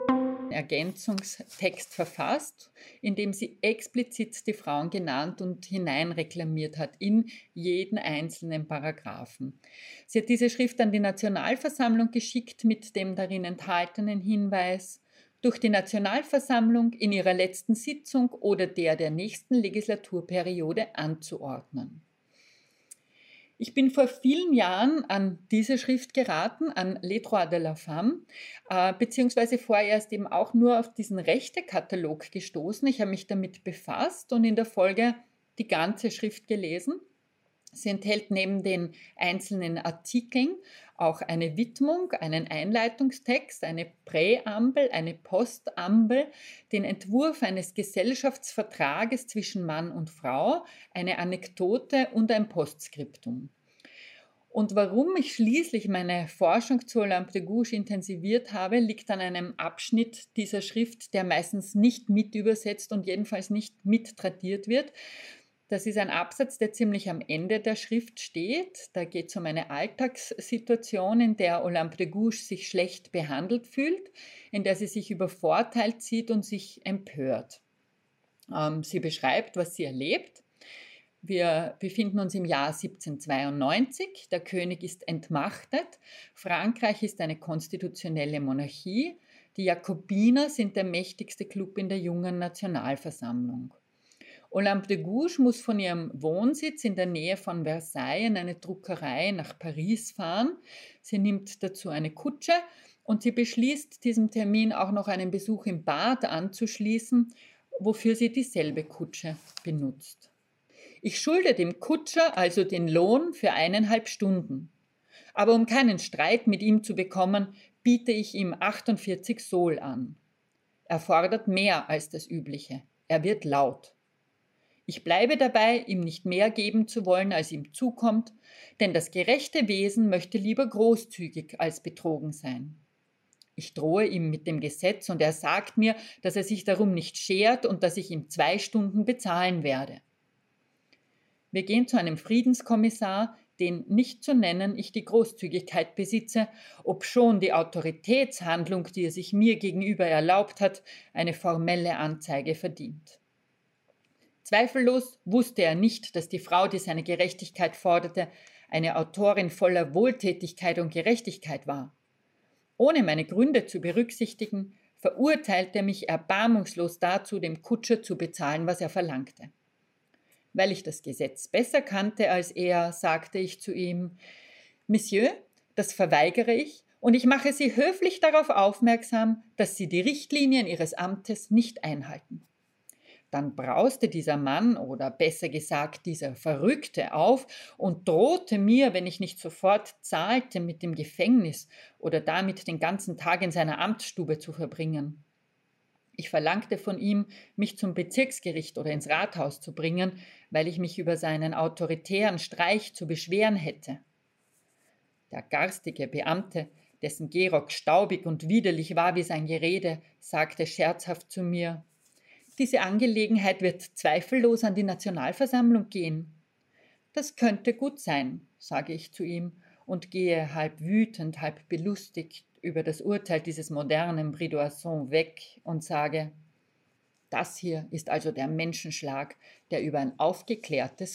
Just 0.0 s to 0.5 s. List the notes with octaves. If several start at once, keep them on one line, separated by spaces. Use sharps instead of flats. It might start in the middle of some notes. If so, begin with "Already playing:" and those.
Already playing: B4 C5
C4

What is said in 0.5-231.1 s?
Ergänzungstext verfasst, in dem sie explizit die Frauen genannt und hineinreklamiert hat in jeden einzelnen Paragraphen. Sie hat diese Schrift an die Nationalversammlung geschickt mit dem darin enthaltenen Hinweis, durch die Nationalversammlung in ihrer letzten Sitzung oder der der nächsten Legislaturperiode anzuordnen. Ich bin vor vielen Jahren an diese Schrift geraten, an Les Droits de la Femme, äh, beziehungsweise vorerst eben auch nur auf diesen Rechtekatalog gestoßen. Ich habe mich damit befasst und in der Folge die ganze Schrift gelesen. Sie enthält neben den einzelnen Artikeln auch eine Widmung, einen Einleitungstext, eine Präambel, eine Postambel, den Entwurf eines Gesellschaftsvertrages zwischen Mann und Frau, eine Anekdote und ein Postskriptum. Und warum ich schließlich meine Forschung zu Olympe de Gouges intensiviert habe, liegt an einem Abschnitt dieser Schrift, der meistens nicht mit übersetzt und jedenfalls nicht mit tradiert wird, das ist ein Absatz, der ziemlich am Ende der Schrift steht. Da geht es um eine Alltagssituation, in der Olympe de Gouges sich schlecht behandelt fühlt, in der sie sich übervorteilt sieht und sich empört. Ähm, sie beschreibt, was sie erlebt. Wir befinden uns im Jahr 1792. Der König ist entmachtet. Frankreich ist eine konstitutionelle Monarchie. Die Jakobiner sind der mächtigste Club in der jungen Nationalversammlung. Olympe de Gouges muss von ihrem Wohnsitz in der Nähe von Versailles in eine Druckerei nach Paris fahren. Sie nimmt dazu eine Kutsche und sie beschließt, diesem Termin auch noch einen Besuch im Bad anzuschließen, wofür sie dieselbe Kutsche benutzt. Ich schulde dem Kutscher also den Lohn für eineinhalb Stunden. Aber um keinen Streit mit ihm zu bekommen, biete ich ihm 48 Sol an. Er fordert mehr als das Übliche. Er wird laut. Ich bleibe dabei, ihm nicht mehr geben zu wollen, als ihm zukommt, denn das gerechte Wesen möchte lieber großzügig als betrogen sein. Ich drohe ihm mit dem Gesetz und er sagt mir, dass er sich darum nicht schert und dass ich ihm zwei Stunden bezahlen werde. Wir gehen zu einem Friedenskommissar, den nicht zu nennen ich die Großzügigkeit besitze, obschon die Autoritätshandlung, die er sich mir gegenüber erlaubt hat, eine formelle Anzeige verdient. Zweifellos wusste er nicht, dass die Frau, die seine Gerechtigkeit forderte, eine Autorin voller Wohltätigkeit und Gerechtigkeit war. Ohne meine Gründe zu berücksichtigen, verurteilte er mich erbarmungslos dazu, dem Kutscher zu bezahlen, was er verlangte. Weil ich das Gesetz besser kannte als er, sagte ich zu ihm Monsieur, das verweigere ich, und ich mache Sie höflich darauf aufmerksam, dass Sie die Richtlinien Ihres Amtes nicht einhalten. Dann brauste dieser Mann oder besser gesagt dieser Verrückte auf und drohte mir, wenn ich nicht sofort zahlte, mit dem Gefängnis oder damit den ganzen Tag in seiner Amtsstube zu verbringen. Ich verlangte von ihm, mich zum Bezirksgericht oder ins Rathaus zu bringen, weil ich mich über seinen autoritären Streich zu beschweren hätte. Der garstige Beamte, dessen Gehrock staubig und widerlich war wie sein Gerede, sagte scherzhaft zu mir diese Angelegenheit wird zweifellos an die Nationalversammlung gehen. Das könnte gut sein, sage ich zu ihm und gehe halb wütend, halb belustigt über das Urteil dieses modernen Bridoisson weg und sage, Das hier ist also der Menschenschlag, der über ein aufgeklärtes